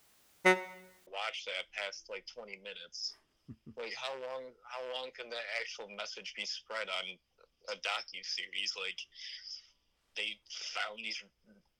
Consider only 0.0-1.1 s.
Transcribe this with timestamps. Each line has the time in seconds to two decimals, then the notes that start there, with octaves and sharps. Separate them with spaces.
0.45 F#3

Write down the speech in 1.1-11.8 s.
watch that past like 20 minutes. like how long? How long can that actual message be spread on a docu series? Like they found these